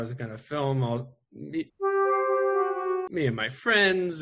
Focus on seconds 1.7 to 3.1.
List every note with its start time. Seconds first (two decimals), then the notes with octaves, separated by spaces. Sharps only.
1.80 G4
2.04 C5
2.27 G4
2.50 F#4
2.74 F#4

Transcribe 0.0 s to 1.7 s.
was going to film all me,